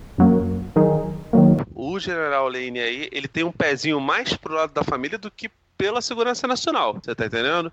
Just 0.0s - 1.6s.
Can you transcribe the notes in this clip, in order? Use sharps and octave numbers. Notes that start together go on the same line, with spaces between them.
F#2 F#3 A#3
D#3 F#3 D#4 G#4
D#3 F#3 A#3